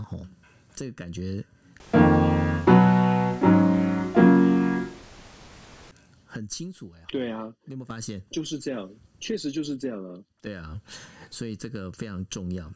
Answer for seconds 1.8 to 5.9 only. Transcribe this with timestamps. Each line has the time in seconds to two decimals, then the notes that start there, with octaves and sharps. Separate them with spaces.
1.93 F2 D#3 A#3
2.67 B2 F#3 B3 F#4 B4
3.41 G#2 F#3 C#4
4.15 C#3 F#3 A#3 F4